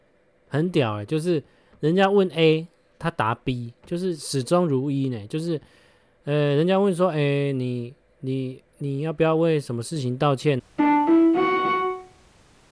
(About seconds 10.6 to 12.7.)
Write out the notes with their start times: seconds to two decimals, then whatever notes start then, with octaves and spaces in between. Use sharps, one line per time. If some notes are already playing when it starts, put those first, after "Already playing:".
10.79 D4
11.07 E4
11.36 F#4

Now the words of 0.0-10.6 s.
很屌哎、欸，就是 人家问 A，他答 B，就是始终如一呢。就是呃，人家问说，哎、欸，你你你要不要为什么事情道歉？